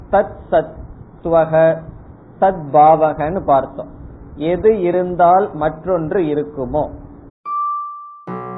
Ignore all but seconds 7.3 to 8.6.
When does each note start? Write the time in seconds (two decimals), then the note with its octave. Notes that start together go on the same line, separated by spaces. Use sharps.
7.45 D6
8.27 B1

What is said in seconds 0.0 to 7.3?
தத் சத்துவக தத் பாவகன்னு பார்த்தோம். எது இருந்தால் மற்றொன்று இருக்குமோ.